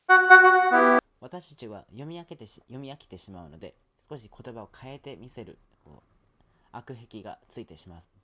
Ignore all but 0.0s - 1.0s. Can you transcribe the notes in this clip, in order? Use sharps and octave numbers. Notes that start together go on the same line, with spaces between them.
F#4 F#5
F#4 F#5
F#4 F#5
B3 E4 G4